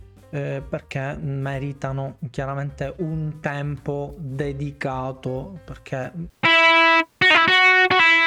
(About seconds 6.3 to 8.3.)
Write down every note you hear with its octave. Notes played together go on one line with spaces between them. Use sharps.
E4
F#4
D#4
E4
F#4
F#4
E4